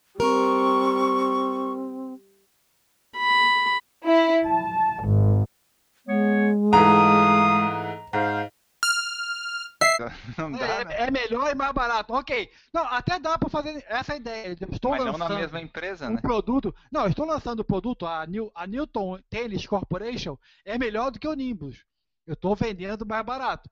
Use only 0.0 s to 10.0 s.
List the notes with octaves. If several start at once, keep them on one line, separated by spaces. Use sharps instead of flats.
G3 C4 A#4 C#6
B5
E4
A5
G#1
G#3 B3 C#5
G#2 E3 A3 F5 A#5 D#6
G#2 C5 F5
F6
E5 C7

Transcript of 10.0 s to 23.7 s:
ó. Não dá, É, né? é melhor e mais barato. Ok. Não, até dá para fazer essa ideia. Eu estou Mas não lançando na mesma empresa, um né? produto. Não, eu estou lançando o produto. A, New, a Newton Tennis Corporation é melhor do que o Nimbus. Eu estou vendendo mais barato.